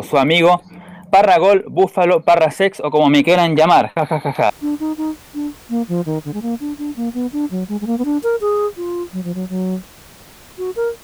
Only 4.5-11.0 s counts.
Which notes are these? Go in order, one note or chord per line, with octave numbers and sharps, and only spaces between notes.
D4
D#4
D#4
D4
A#3
F3
D#3
D3
G#3
A#3
D4
D4
A#3
B3
D4
F#3
G#3
G#3
A#3
B3
D4
A#4
G#4
F4
F#3
F3
F#3
F#3
F#4
A#4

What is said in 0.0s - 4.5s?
Su amigo Parra Gol, Búfalo, Parra Sex o como me quieran llamar. Ja, ja, ja, ja.